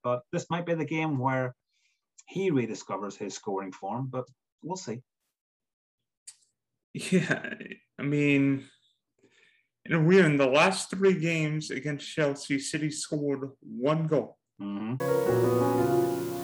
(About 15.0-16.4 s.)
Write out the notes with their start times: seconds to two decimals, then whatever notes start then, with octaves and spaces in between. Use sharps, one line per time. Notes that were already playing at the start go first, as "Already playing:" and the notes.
Already playing: C#3 F3 B4 C#5
15.08 A#4
15.26 A#2 F#3 F#4
15.44 B3
15.61 C#4
15.78 C#3 F3 F4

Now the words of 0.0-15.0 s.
But this might be the game where he rediscovers his scoring form. But we'll see. Yeah, I mean, and we're in the last three games against Chelsea. City scored one goal. Mm-hmm.